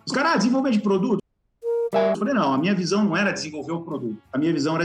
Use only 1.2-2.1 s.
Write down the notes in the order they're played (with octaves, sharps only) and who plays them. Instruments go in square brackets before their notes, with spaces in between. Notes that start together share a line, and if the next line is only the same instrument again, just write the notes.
[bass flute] A#4
[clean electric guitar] G3 E5 G#5 [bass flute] A#4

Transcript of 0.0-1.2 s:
Os caras, ah, desenvolver de produto?